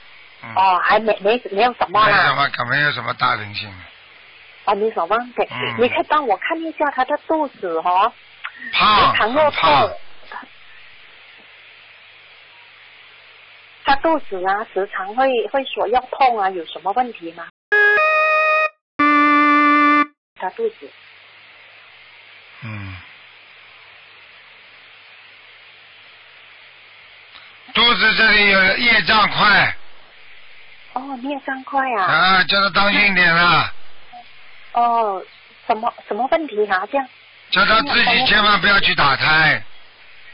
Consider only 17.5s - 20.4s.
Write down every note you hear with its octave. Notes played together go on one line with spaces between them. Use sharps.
G#4
D#5
D4